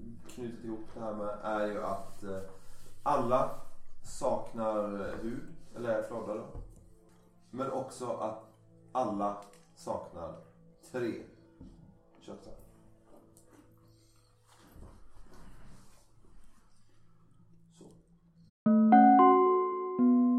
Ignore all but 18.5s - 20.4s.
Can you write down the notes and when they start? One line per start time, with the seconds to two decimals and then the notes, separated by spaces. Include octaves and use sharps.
18.66 A3
18.92 C#4 F#5
19.19 F#4 C6
19.46 A4
19.72 F#4
19.99 B3